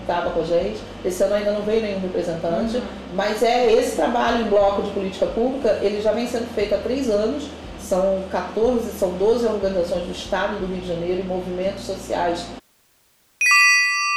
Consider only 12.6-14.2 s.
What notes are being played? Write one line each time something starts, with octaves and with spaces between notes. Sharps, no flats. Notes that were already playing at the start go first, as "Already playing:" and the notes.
D#7
B6
D6
D#7
B6